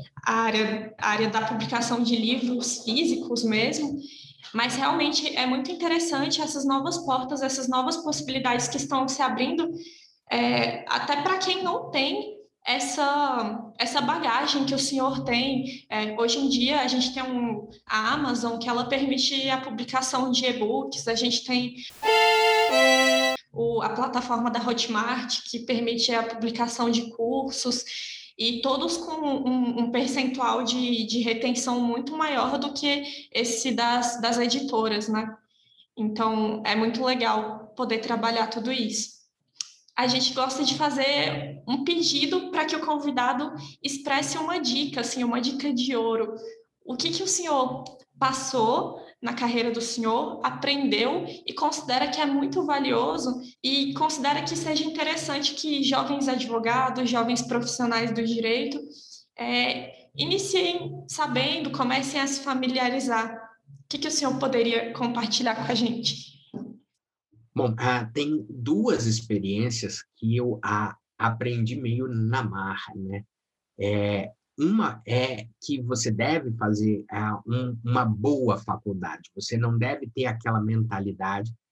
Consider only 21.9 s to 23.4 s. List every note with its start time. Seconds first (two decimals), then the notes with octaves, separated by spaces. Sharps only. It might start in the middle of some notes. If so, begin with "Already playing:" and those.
22.04 A4 F5
22.71 C4 E5 B6